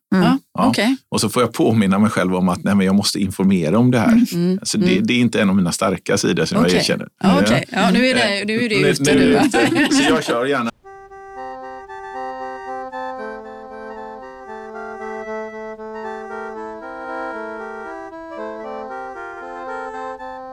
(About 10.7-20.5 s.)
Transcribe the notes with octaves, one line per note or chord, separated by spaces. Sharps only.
G4
G4
C4 A#5
G4 A#5
G4 A5
A5
C4 A#5
G4
C4
C4 A5
A3 G5
C4 A5
A3 G5
A#5
C4 A5
G4 A#5
A3 A5
G4 F5
A3 E5
A3
A3
A3
A#5
G4 A5
A3 A#4
E4 A4
C4 A#4
E4
A3
G4
E4
E4
D5
A3 C5
E5
C4 D5
G4 A#4
F4 A#4
A#4
C4 A4
C5
A4 A#4
C4 C5
C4 A5